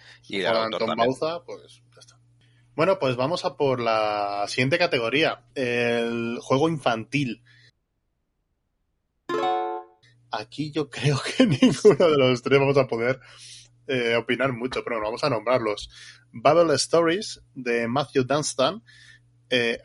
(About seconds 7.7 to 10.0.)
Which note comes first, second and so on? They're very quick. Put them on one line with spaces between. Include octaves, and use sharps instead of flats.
F4 A4 C#5 F#5